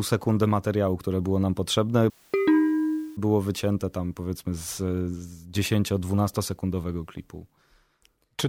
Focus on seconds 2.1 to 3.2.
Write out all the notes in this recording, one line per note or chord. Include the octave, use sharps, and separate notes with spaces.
G4
D#4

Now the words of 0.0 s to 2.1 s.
sekundy materiału, które było nam potrzebne,